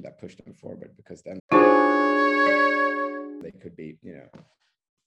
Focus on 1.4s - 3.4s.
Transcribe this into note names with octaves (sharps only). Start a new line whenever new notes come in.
D4 D#4 F4 F#4 G#4 C5 C#5
D5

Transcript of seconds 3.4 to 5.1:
they could be you know